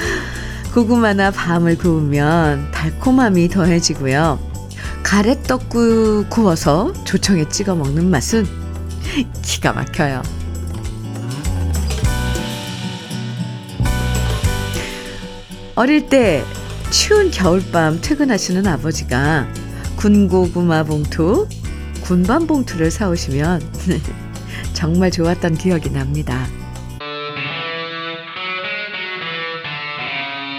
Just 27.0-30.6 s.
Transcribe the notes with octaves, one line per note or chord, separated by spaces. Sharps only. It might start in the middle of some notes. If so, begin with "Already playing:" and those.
Already playing: D3
C#3
D3
E3
F#3
G#3
F#3
E3
D3
B2
C#3